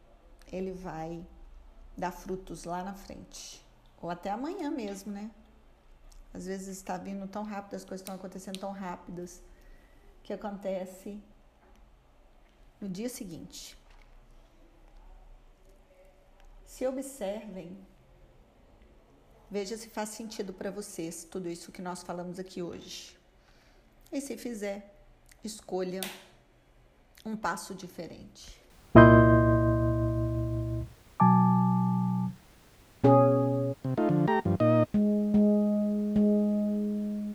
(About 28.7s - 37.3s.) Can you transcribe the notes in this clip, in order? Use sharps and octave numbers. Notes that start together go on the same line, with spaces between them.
C2 A#2 E4 D#5 C6 G6
B2 F#3 G#5 A5 D6
B2 C#4 G#4
C3
A3 D#4 F4
D3 F3
A3 G4 A#5
G2 F3
A#2 D#4 D#5
G#3
G#3
G#3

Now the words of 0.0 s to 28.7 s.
Ele vai dar frutos lá na frente. Ou até amanhã mesmo, né? Às vezes está vindo tão rápido, as coisas estão acontecendo tão rápidas, que acontece no dia seguinte. Se observem Veja se faz sentido para vocês tudo isso que nós falamos aqui hoje. E se fizer, escolha um passo diferente.